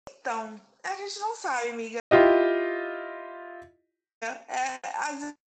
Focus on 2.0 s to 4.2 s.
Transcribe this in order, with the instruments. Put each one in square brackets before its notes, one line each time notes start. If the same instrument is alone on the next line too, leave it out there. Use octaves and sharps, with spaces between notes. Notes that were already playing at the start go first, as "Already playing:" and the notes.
[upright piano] E4 F4 G4 D#5